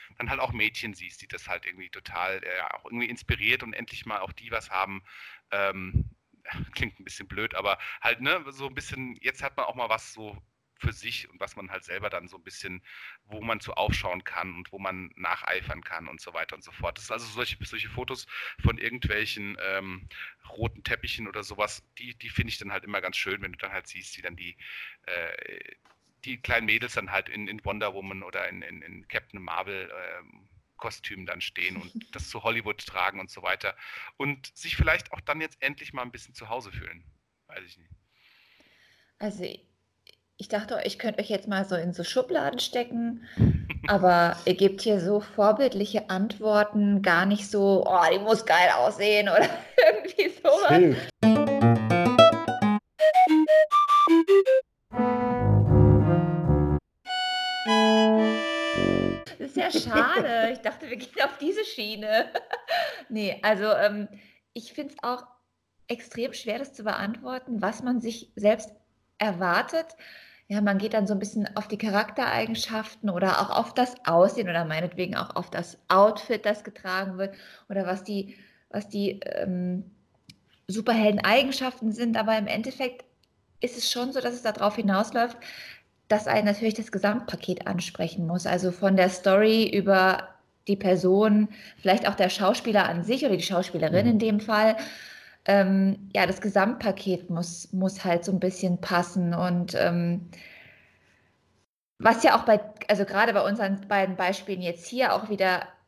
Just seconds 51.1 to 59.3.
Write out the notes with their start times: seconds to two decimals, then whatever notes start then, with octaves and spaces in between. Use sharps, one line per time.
51.23 A3
51.35 D4
51.47 C#4
51.61 A#2
51.75 A2
51.90 F3
52.05 B3
52.18 E5
52.32 E4
52.48 F#5
52.62 G#3
53.00 D#5
53.14 F#5
53.28 D#4
53.47 D#5
53.71 D6
53.88 D6
54.09 E4
54.28 G4
54.46 C5
54.93 A3 B3
55.36 G#1
55.67 G#1 D2
56.04 D#3 F3
56.45 D2
57.07 F#5
57.68 A3 G#5 B5
58.15 E4 D5
58.75 F#1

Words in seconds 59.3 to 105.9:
Das ist ja schade. Ich dachte, wir gehen auf diese Schiene. nee, also ähm, ich finde es auch extrem schwer, das zu beantworten, was man sich selbst erwartet. Ja, man geht dann so ein bisschen auf die Charaktereigenschaften oder auch auf das Aussehen oder meinetwegen auch auf das Outfit, das getragen wird oder was die was die ähm, Superhelden-Eigenschaften sind, aber im Endeffekt ist es schon so, dass es darauf hinausläuft, dass einen natürlich das Gesamtpaket ansprechen muss. Also von der Story über die Person, vielleicht auch der Schauspieler an sich oder die Schauspielerin mhm. in dem Fall. Ähm, ja, das Gesamtpaket muss, muss halt so ein bisschen passen und ähm, was ja auch bei, also gerade bei unseren beiden Beispielen jetzt hier auch wieder